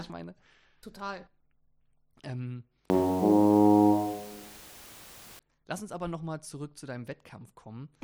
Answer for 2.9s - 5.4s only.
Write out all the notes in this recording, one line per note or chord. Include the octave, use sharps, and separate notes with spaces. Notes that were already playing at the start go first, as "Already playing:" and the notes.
Already playing: F#2
G#2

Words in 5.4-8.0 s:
lass uns aber noch mal zurück zu deinem Wettkampf kommen.